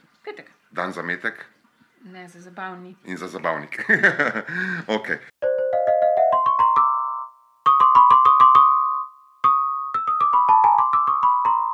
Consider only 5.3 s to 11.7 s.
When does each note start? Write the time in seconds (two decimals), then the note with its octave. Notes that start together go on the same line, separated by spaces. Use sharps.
5.42 C5 D5
5.58 C5
5.73 D#5 F5
5.87 D#5 F5
6.02 D#5 F5
6.17 E5 F#5
6.33 C6
6.46 C#6
6.59 A#5 C6
6.76 D6 E6
7.66 C#6 D#6
7.80 C6 D6
7.95 B5 C#6
8.11 C6 D6
8.25 C#6 D#6
8.40 C6 D6
8.55 C#6 D#6
9.44 C#6 D#6
9.94 E6
10.07 D#6
10.21 D6
10.33 B5 C#6
10.49 A5 B5
10.64 G#5 A#5
10.78 C6 D6
10.93 D6 E6
11.07 C#6 D#6
11.23 B5 C#6
11.45 A#5 C6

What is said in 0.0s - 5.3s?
Petek. dan za metek Ne, za zabavni. in za zabavnike. okay.